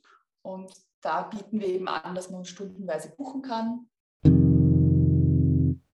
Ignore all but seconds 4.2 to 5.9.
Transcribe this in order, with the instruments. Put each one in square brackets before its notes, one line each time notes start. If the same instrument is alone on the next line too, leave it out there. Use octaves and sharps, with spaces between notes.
[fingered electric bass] F2 C3 D#3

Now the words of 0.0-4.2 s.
Und da bieten wir eben an, dass man uns stundenweise buchen kann